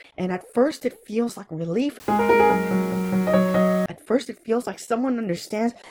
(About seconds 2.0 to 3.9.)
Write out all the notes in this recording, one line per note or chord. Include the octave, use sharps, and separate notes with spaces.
G#3 G#4
A#4
G#3 A#4
G#4
F#3 A#4
F#3
F#3
F#3
D#5
F#3 C#5
F#3 D#5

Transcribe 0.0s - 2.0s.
And at first it feels like relief.